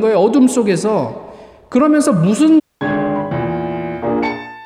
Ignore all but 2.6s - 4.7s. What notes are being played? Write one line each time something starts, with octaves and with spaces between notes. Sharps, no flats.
G#1 D3 G#3 G#6
B5
E2 A#2
A#2 A#3 D4 G#4
A5 C#7